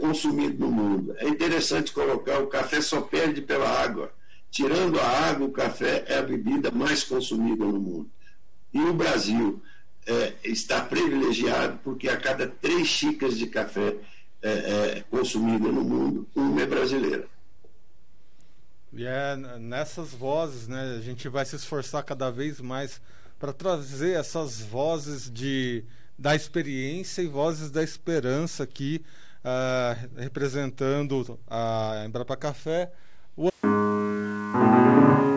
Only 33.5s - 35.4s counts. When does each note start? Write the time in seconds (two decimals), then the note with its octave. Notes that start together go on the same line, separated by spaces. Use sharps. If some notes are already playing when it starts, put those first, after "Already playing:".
33.63 G#2
34.54 B2
34.61 A2
34.72 B2
34.85 C#3
34.97 D3
35.09 C#3